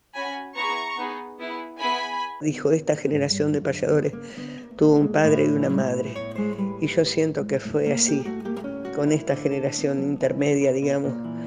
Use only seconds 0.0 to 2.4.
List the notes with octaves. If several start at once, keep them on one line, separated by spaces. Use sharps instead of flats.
C#4 F#4 G#5 B5
B3 E4 G#4 A#5 C#6
B3 D#4 G#4
B3 E4 G#4
B3 E4 G#4 G#5 B5